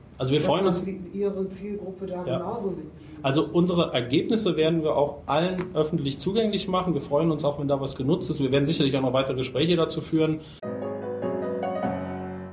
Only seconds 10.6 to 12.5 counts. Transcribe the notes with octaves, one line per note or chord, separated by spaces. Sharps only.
G#1 G#2 F#3 B4 D#5
G#4 C#5
F#4 B4
G#1 F#2 F#3 G#4 C#5
B4 D#5
C#5 F#5
D#5
F#1 F#2 F#3 C#5 F#5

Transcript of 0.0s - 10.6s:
Also wir freuen uns. Ihre Zielgruppe da ja. genauso mit. Also unsere Ergebnisse werden wir auch allen öffentlich zugänglich machen. Wir freuen uns auch, wenn da was genutzt ist. Wir werden sicherlich auch noch weitere Gespräche dazu führen.